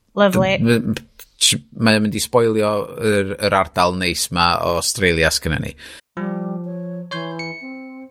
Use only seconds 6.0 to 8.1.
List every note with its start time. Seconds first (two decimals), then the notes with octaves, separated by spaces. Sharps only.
6.17 F3 G3
6.65 C#5
7.11 E3 C#5 C6 G6
7.39 C#7
7.61 C4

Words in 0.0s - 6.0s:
Lovely. Mae'n mynd i spoilio yr, yr ardal neis ma o Australia sgynna ni.